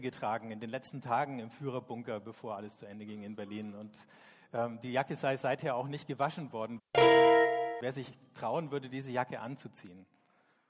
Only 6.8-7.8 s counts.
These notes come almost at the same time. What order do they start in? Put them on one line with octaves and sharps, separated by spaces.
F5 A#4 E4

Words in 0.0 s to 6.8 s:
getragen in den letzten Tagen im Führerbunker, bevor alles zu Ende ging in Berlin. Und ähm, die Jacke sei seither auch nicht gewaschen worden.